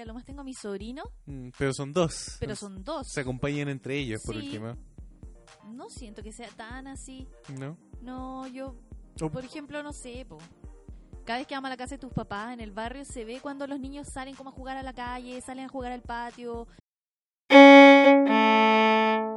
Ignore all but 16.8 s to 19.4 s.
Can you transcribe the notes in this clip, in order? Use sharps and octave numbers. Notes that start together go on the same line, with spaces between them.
C#4
A3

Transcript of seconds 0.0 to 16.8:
lo más tengo a mis sobrinos, Mm, pero son dos. pero son dos. Se acompañan entre ellos, por Sí. último. No siento que sea tan así. ¿No? No, yo, Oh. por ejemplo, no sé, po. Cada vez que vamos a la casa de tus papás en el barrio se ve cuando los niños salen como a jugar a la calle, salen a jugar al patio,